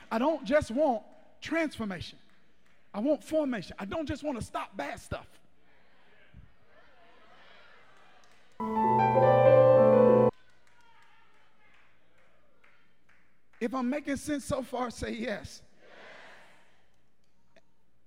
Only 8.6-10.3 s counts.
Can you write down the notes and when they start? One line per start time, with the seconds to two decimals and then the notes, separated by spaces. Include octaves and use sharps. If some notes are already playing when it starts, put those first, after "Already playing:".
Already playing: A3 B5
8.76 A5
8.83 B2
8.99 G5
9.14 B2 C5
9.22 D5
9.45 D4 C5
9.76 A3
9.93 B4
10.08 B2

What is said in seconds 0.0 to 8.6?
I don't just want transformation. I want formation. I don't just want to stop bad stuff.